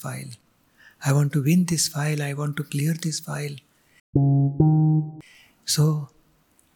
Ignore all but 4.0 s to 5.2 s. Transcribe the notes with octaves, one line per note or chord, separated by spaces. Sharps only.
C#3
D#3